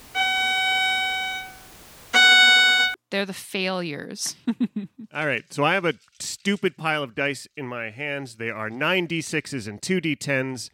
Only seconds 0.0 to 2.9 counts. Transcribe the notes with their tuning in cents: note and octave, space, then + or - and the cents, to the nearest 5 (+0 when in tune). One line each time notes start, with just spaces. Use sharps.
F#5 +35
F#5 +5